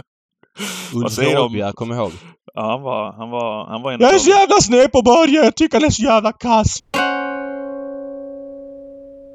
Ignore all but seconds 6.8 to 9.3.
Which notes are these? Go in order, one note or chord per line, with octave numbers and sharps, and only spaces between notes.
C#4 C5 F#5